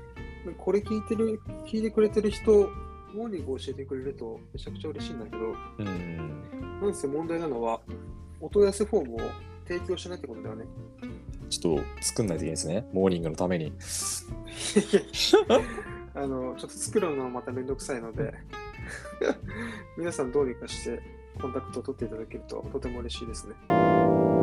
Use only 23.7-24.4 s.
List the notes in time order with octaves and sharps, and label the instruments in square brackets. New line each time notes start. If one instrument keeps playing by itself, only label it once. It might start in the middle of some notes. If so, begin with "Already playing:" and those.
Already playing: [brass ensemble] A1 G2 E3 G3 A#3 F4